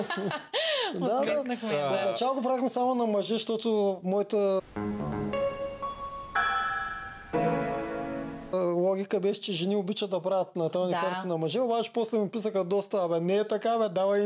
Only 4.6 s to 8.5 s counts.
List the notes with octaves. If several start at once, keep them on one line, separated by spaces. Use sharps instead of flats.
G#2
D2
G#2
C#5
C#6
G5 E6 F#6 G#6 A6
C#3 E3 A3 A#3 B4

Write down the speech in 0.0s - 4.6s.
да, да. Отметнахме я, А, От да. начало го правихме само на мъже, защото моята